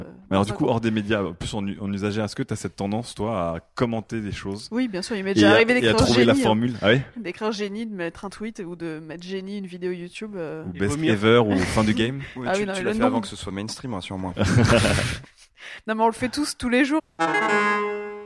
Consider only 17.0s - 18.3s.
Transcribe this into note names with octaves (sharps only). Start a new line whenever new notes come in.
E3
D#3
G#4
A3
G#3